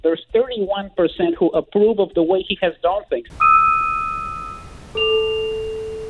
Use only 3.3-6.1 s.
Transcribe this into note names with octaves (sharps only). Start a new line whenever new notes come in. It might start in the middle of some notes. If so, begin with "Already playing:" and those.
D#6 E6 D#7
A4 F7